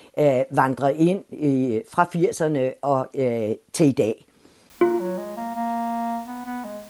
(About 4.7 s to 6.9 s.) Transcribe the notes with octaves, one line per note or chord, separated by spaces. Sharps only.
A#3 F4
F#3
G#3
A#3
A#3
B3
B3
G#3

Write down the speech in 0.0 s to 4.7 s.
øh, vandrer ind øh, fra 80'erne og øh, til i dag.